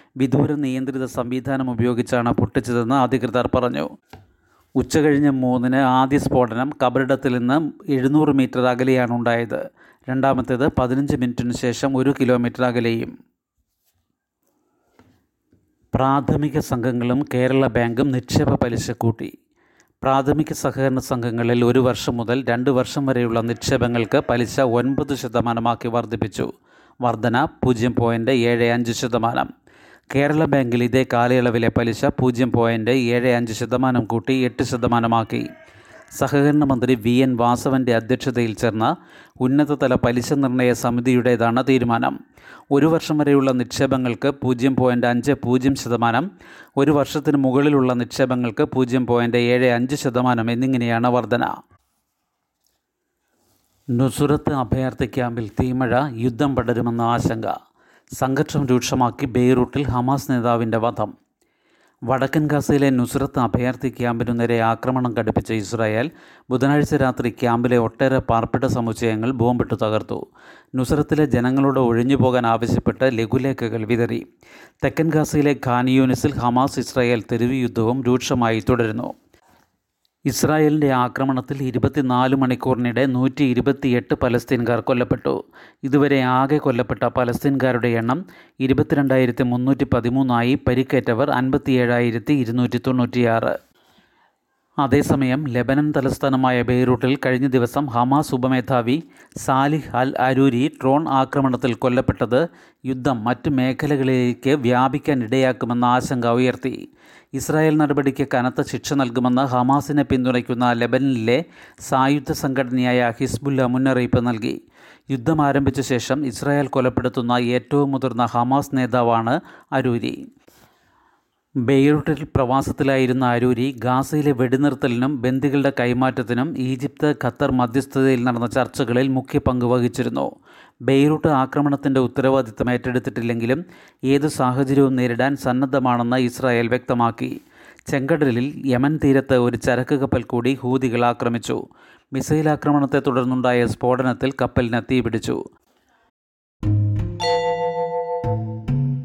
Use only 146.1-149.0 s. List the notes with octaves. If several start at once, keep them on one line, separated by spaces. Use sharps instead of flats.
G#2 C#4
E3 F3
B4 F5 A5
A2
C#3 B3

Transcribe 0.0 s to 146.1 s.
വിദൂര നിയന്ത്രിത സംവിധാനം ഉപയോഗിച്ചാണ് പൊട്ടിച്ചതെന്ന് അധികൃതർ പറഞ്ഞു. ഉച്ചകഴിഞ്ഞ് മൂന്നിന് ആദ്യ സ്ഫോടനം കബറിടത്തിൽ നിന്ന് എഴുന്നൂറ് മീറ്റർ അകലെയാണ് ഉണ്ടായത്. രണ്ടാമത്തേത് പതിനഞ്ച് മിനിറ്റിന് ശേഷം ഒരു കിലോമീറ്റർ അകലെയും. പ്രാഥമിക സംഘങ്ങളും കേരള ബാങ്കും നിക്ഷേപ പലിശ കൂട്ടി. പ്രാഥമിക സഹകരണ സംഘങ്ങളിൽ ഒരു വർഷം മുതൽ രണ്ട് വർഷം വരെയുള്ള നിക്ഷേപങ്ങൾക്ക് പലിശ ഒൻപത് ശതമാനമാക്കി വർദ്ധിപ്പിച്ചു. വർധന പൂജ്യം പോയിന്റ് ഏഴ് അഞ്ച് ശതമാനം. കേരള ബാങ്കിൽ ഇതേ കാലയളവിലെ പലിശ പൂജ്യം പോയിന്റ് ഏഴ് അഞ്ച് ശതമാനം കൂട്ടി എട്ട് ശതമാനമാക്കി. സഹകരണ മന്ത്രി വി എൻ വാസവന്റെ അധ്യക്ഷതയിൽ ചേർന്ന ഉന്നതതല പലിശ നിർണയ സമിതിയുടേതാണ് തീരുമാനം. ഒരു വർഷം വരെയുള്ള നിക്ഷേപങ്ങൾക്ക് പൂജ്യം പോയിന്റ് അഞ്ച് പൂജ്യം ശതമാനം ഒരു വർഷത്തിന് മുകളിലുള്ള നിക്ഷേപങ്ങൾക്ക് പൂജ്യം പോയിന്റ് ഏഴ് അഞ്ച് ശതമാനം എന്നിങ്ങനെയാണ് വർധന. നുസുറത്ത് അഭയാർത്ഥി ക്യാമ്പിൽ തീമഴ യുദ്ധം പടരുമെന്ന ആശങ്ക. സംഘർഷം രൂക്ഷമാക്കി ബെയ്റൂട്ടിൽ ഹമാസ് നേതാവിന്റെ വധം. വടക്കൻ ഗാസയിലെ നുസ്രത്ത് അഭയാർത്ഥി ക്യാമ്പിനു നേരെ ആക്രമണം ഘടിപ്പിച്ച ഇസ്രായേൽ ബുധനാഴ്ച രാത്രി ക്യാമ്പിലെ ഒട്ടേറെ പാർപ്പിട സമുച്ചയങ്ങൾ ബോംബിട്ട് തകർത്തു. നുസ്രത്തിലെ ജനങ്ങളോട് ഒഴിഞ്ഞു പോകാൻ ആവശ്യപ്പെട്ട് ലഘുലേഖകൾ വിതറി. തെക്കൻ ഗാസയിലെ ഖാൻ ഹമാസ് ഇസ്രായേൽ തെരുവ് യുദ്ധവും രൂക്ഷമായി തുടരുന്നു. ഇസ്രായേലിന്റെ ആക്രമണത്തിൽ ഇരുപത്തിനാല് മണിക്കൂറിനിടെ നൂറ്റി ഇരുപത്തിയെട്ട് പലസ്തീൻകാർ കൊല്ലപ്പെട്ടു. ഇതുവരെ ആകെ കൊല്ലപ്പെട്ട പലസ്തീൻകാരുടെ എണ്ണം ഇരുപത്തിരണ്ടായിരത്തി മുന്നൂറ്റി പതിമൂന്നായി പരിക്കേറ്റവർ അൻപത്തിയേഴായിരത്തി ഇരുന്നൂറ്റി തൊണ്ണൂറ്റിയാറ് അതേസമയം ലെബനൻ തലസ്ഥാനമായ ബെയ്റൂട്ടിൽ കഴിഞ്ഞ ദിവസം ഹമാസ് ഉപമേധാവി സാലിഹ് അൽ അരൂരി ഡ്രോൺ ആക്രമണത്തിൽ കൊല്ലപ്പെട്ടത് യുദ്ധം മറ്റ് മേഖലകളിലേക്ക് വ്യാപിക്കാൻ ഇടയാക്കുമെന്ന ആശങ്ക ഉയർത്തി. ഇസ്രായേൽ നടപടിക്ക് കനത്ത ശിക്ഷ നൽകുമെന്ന് ഹമാസിനെ പിന്തുണയ്ക്കുന്ന ലെബനനിലെ സായുധ സംഘടനയായ ഹിസ്ബുല്ല മുന്നറിയിപ്പ് നൽകി. യുദ്ധം ആരംഭിച്ച ശേഷം ഇസ്രായേൽ കൊലപ്പെടുത്തുന്ന ഏറ്റവും മുതിർന്ന ഹമാസ് നേതാവാണ് അരൂരി. ബെയ്റൂട്ടിൽ പ്രവാസത്തിലായിരുന്ന അരൂരി ഗാസയിലെ വെടിനിർത്തലിനും ബന്ദികളുടെ കൈമാറ്റത്തിനും ഈജിപ്ത് ഖത്തർ മധ്യസ്ഥതയിൽ നടന്ന ചർച്ചകളിൽ മുഖ്യ പങ്ക് വഹിച്ചിരുന്നു. ബെയ്റൂട്ട് ആക്രമണത്തിന്റെ ഉത്തരവാദിത്തം ഏറ്റെടുത്തിട്ടില്ലെങ്കിലും ഏതു സാഹചര്യവും നേരിടാൻ സന്നദ്ധമാണെന്ന് ഇസ്രായേൽ വ്യക്തമാക്കി. ചെങ്കടലിൽ യമൻ തീരത്ത് ഒരു ചരക്ക് കപ്പൽ കൂടി ഹൂതികൾ ആക്രമിച്ചു. മിസൈൽ ആക്രമണത്തെ തുടർന്നുണ്ടായ സ്ഫോടനത്തിൽ കപ്പലിന് തീപിടിച്ചു.